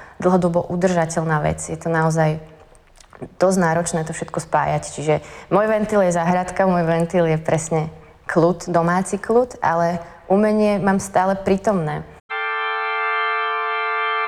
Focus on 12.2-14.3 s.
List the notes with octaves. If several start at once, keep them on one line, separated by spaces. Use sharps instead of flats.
A4 F5 G5 C6 D6 E6